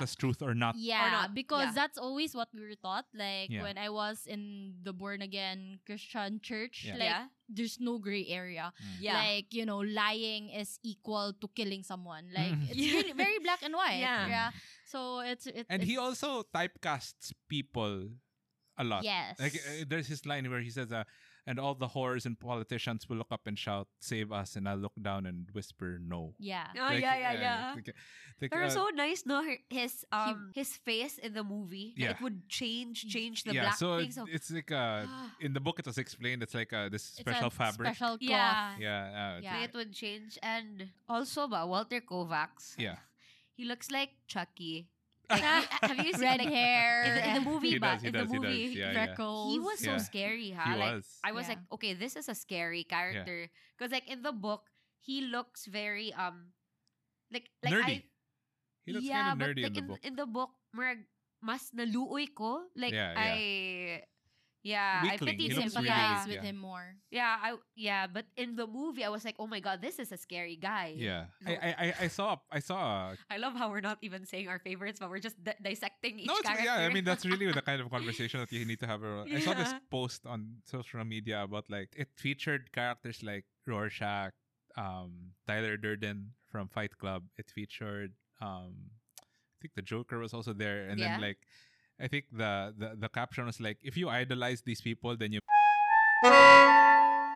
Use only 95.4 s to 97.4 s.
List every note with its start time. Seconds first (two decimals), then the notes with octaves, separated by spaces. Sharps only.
95.51 G#5
95.90 A5
96.23 B3
96.29 C#4 B5
96.68 A5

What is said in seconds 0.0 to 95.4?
it as truth or not. yeah, not. because Yeah. that's always what we were taught. Like Yeah. when I was in the born again Christian church, Yeah. like Yeah. There's no gray area. Yeah. Like, you know, lying is equal to killing someone. Like Mhm. it's really very black and white. Yeah. So it's it, And it's, he also typecasts people a lot. Yes. Like uh, there's his line where he says, uh, "And all the whores and politicians will look up and shout, save us!' And I'll look down and whisper, no." yeah. Oh, Like, yeah, yeah, uh, yeah. like, like, Pero uh, so nice, no? His um his face in the movie, Yeah. it would change change the yeah, black so things. it's, Of, it's like uh, in the book it was explained. It's like uh, this It's special a fabric. Special cloth. Yeah. yeah, uh, Yeah. it would change, and also ba Walter Kovacs. yeah. he looks like Chucky. Like, have you seen Red like, hair. in the, in the movie? He ba, does, he in does, the he movie, does. Yeah, yeah. freckles. he was so Yeah. scary, huh? He like was. I was Yeah. like, okay, this is a scary character because like in the book, he looks very um, like like nerdy. I he looks yeah, kind of nerdy but like in the book. in the book, murag, mas naluoy ko. Like Yeah, yeah. I yeah, Weakling. I He pitied really sympathize with yeah. him more. Yeah, I yeah, but in the movie, I was like, oh my god, this is a scary guy. yeah, No. I, I I I saw I saw. uh, I love how we're not even saying our favorites, but we're just di- dissecting each no, character. yeah. I mean, that's really the kind of conversation that you need to have. I saw this post on social media about like it featured characters like Rorschach, um, Tyler Durden from Fight Club. It featured, um, I think the Joker was also there, and Yeah. then like. I think the, the the caption was like, if you idolize these people, then you